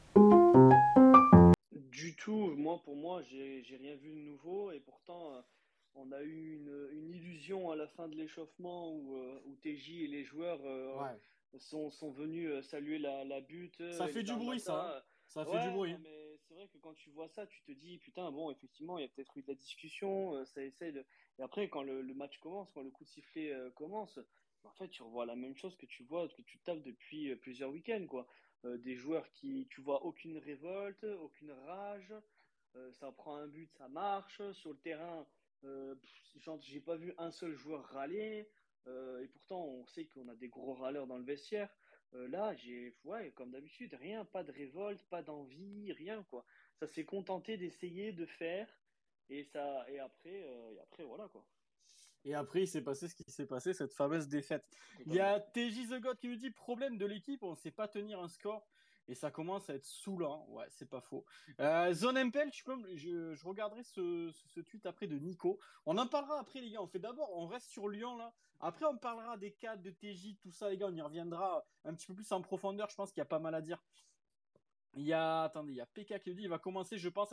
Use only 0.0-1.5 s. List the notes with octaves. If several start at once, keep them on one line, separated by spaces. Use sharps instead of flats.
G#3
F4
C3
G#5
C4
D6
F2